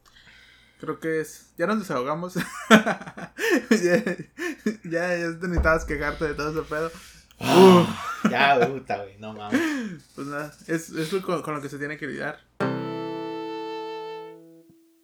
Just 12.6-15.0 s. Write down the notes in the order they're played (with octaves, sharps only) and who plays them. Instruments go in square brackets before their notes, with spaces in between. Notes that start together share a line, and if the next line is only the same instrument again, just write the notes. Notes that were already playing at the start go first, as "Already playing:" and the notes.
[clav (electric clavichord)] C3 G3 [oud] E3 [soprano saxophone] A4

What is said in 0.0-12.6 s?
creo que es. Ya nos desahogamos. ya, ya, ya necesitabas quejarte de todo ese pedo. Uf, Ya, puta, güey, no mames. pues nada, es, es con, con lo que se tiene que lidiar.